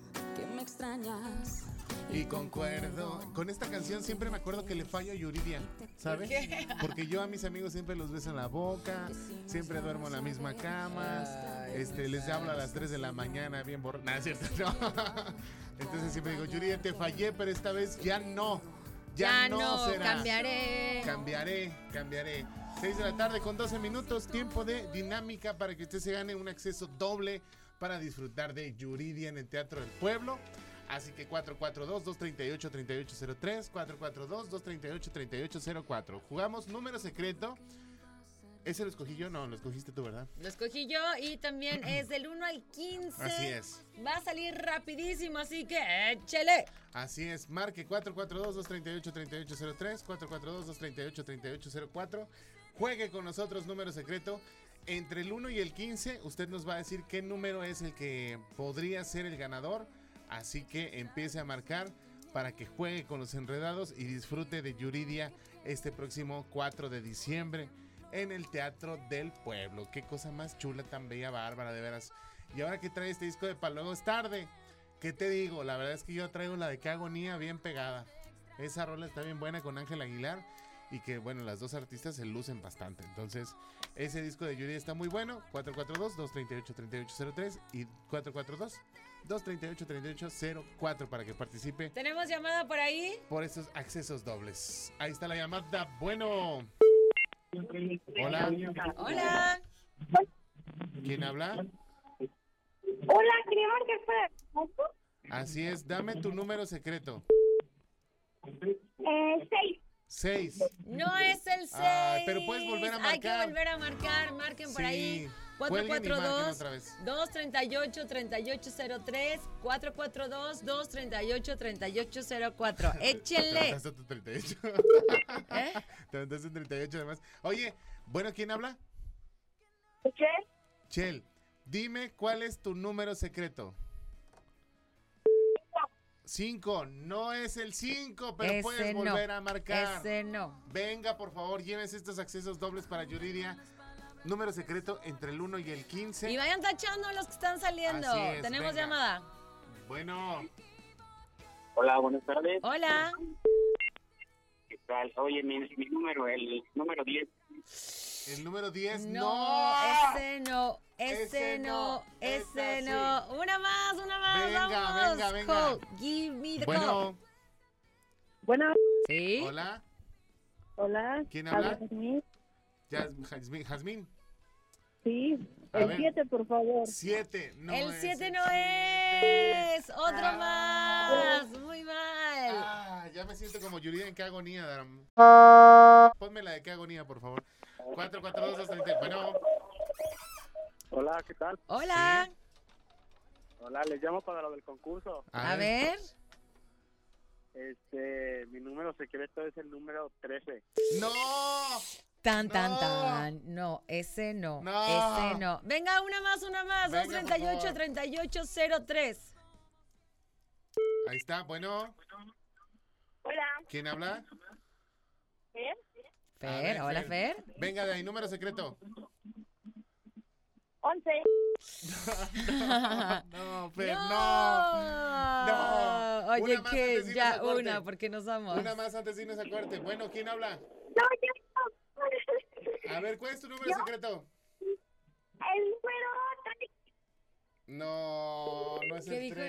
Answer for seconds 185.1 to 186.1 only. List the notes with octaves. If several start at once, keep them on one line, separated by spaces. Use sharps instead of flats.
A#3